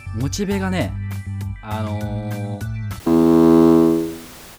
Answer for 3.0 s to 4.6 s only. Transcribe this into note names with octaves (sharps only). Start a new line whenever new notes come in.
E2